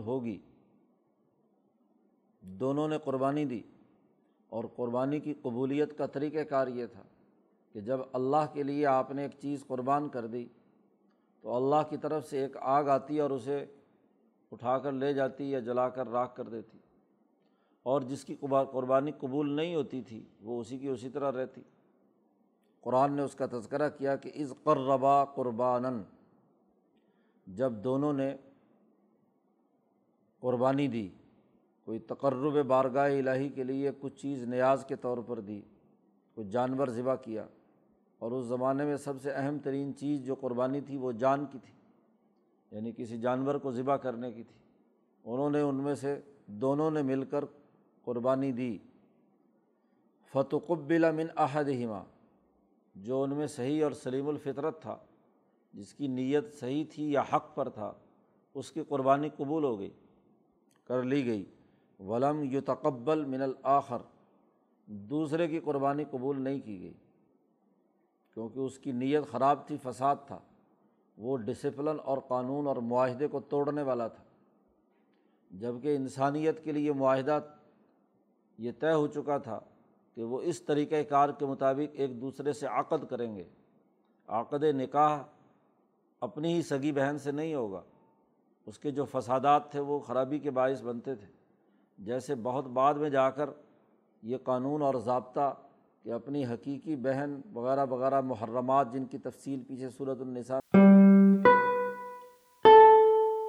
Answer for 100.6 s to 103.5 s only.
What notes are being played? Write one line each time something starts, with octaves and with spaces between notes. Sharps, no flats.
G3
B4
A4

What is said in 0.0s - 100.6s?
ہوگی۔ دونوں نے قربانی دی اور قربانی کی قبولیت کا طریقۂ کار یہ تھا کہ جب اللہ کے لیے آپ نے ایک چیز قربان کر دی، تو اللہ کی طرف سے ایک آگ آتی اور اسے اٹھا کر لے جاتی یا جلا کر راکھ کر دیتی۔ اور جس کی قربانی قبول نہیں ہوتی تھی، وہ اسی کی اسی طرح رہتی۔ قرآن نے اس کا تذکرہ کیا کہ از قربا قربان جب دونوں نے قربانی دی، کوئی تقرب بارگاہ الہی کے لیے کچھ چیز نیاز کے طور پر دی، کوئی جانور ذبح کیا، اور اس زمانے میں سب سے اہم ترین چیز جو قربانی تھی وہ جان کی تھی یعنی کسی جانور کو ذبح کرنے کی تھی۔ انہوں نے ان میں سے دونوں نے مل کر قربانی دی۔ فتقبل من احد ہما جو ان میں صحیح اور سلیم الفطرت تھا، جس کی نیت صحیح تھی یا حق پر تھا، اس کی قربانی قبول ہو گئی، کر لی گئی۔ ولم یو تقبل من الآخر۔ دوسرے کی قربانی قبول نہیں کی گئی۔ کیونکہ اس کی نیت خراب تھی، فساد تھا۔ وہ ڈسپلن اور قانون اور معاہدے کو توڑنے والا تھا۔ جبکہ انسانیت کے لیے معاہدہ یہ طے ہو چکا تھا کہ وہ اس طریقۂ کار کے مطابق ایک دوسرے سے عقد کریں گے۔ عقد نکاح اپنی ہی سگی بہن سے نہیں ہوگا۔ اس کے جو فسادات تھے وہ خرابی کے باعث بنتے تھے۔ جیسے بہت بعد میں جا کر یہ قانون اور ضابطہ کہ اپنی حقیقی بہن وغیرہ وغیرہ محرمات جن کی تفصیل پیچھے صورت النساء